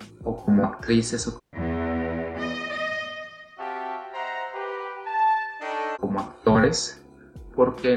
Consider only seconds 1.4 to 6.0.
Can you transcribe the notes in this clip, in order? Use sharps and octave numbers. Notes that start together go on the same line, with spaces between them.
E2
D#5
D#5
C4 F#4 G4 E5 F5 A5
C5 D#5 E5 F#5 A#5
G4 B4
A5
D4 D#4 A4 C#5 D#5 G5